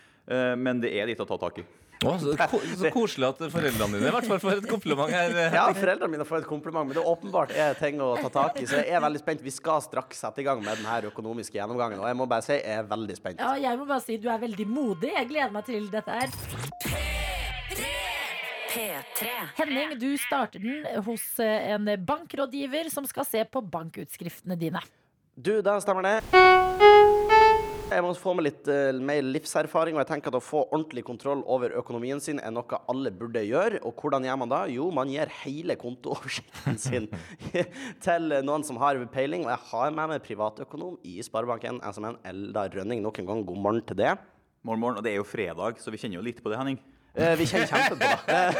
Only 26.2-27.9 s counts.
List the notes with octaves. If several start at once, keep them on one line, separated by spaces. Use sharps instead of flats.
F#4
G#4
A4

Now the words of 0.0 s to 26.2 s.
Men det er litt å ta tak i. Å, så, ko så koselig at foreldrene dine i hvert fall får et kompliment her. Ja, foreldrene mine får et kompliment, men det er åpenbart er ting å ta tak i. Så jeg er veldig spent. Vi skal straks sette i gang med denne økonomiske gjennomgangen. Og jeg må bare si jeg er veldig spent. Ja, jeg må bare si du er veldig modig. Jeg gleder meg til dette her. P3. Henning, du starter den hos en bankrådgiver som skal se på bankutskriftene dine. Du, det stemmer det.